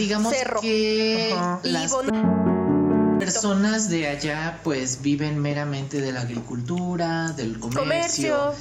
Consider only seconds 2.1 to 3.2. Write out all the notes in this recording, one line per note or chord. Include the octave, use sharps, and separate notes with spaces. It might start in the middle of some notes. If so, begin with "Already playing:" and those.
Already playing: A3
F#2
F#3
D3
A3